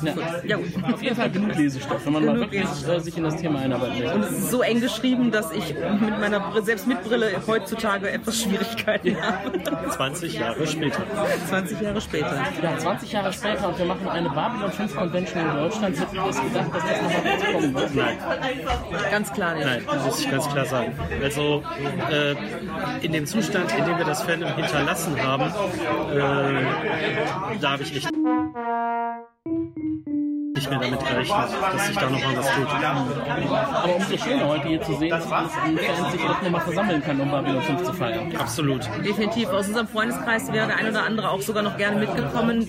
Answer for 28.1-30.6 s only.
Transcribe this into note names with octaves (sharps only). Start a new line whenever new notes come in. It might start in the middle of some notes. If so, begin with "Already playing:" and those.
Already playing: D#4
B3
A#3
E4
D#4
D4